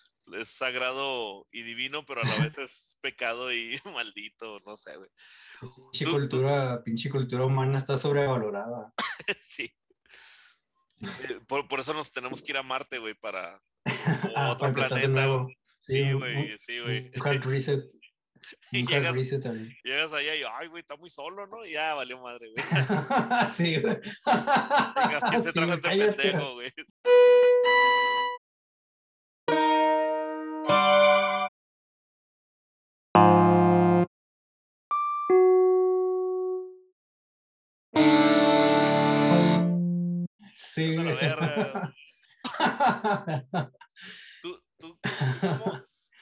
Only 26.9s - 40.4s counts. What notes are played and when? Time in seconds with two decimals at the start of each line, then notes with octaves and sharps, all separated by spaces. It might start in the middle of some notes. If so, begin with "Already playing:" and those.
27.05 B4
27.65 B5
29.48 D#4 A#4
30.69 G3 D5 F#5 C6 D6
33.15 G#2 F3
34.91 D6
35.30 F#4
37.96 A2 D3 A3 D4 D#4
39.31 F3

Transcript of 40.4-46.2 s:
Sí, güey. ¿Tú, tú, cómo,